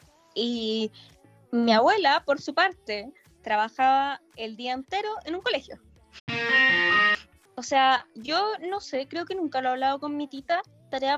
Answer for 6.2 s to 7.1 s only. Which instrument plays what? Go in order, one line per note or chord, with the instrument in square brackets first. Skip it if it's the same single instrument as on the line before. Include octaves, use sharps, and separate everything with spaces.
[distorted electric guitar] A#3
[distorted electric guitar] C4 [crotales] A#6 F7
[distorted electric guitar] F3
[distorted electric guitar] G#3 [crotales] D#6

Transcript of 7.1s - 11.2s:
O sea, yo no sé, creo que nunca lo he hablado con mi tita, tarea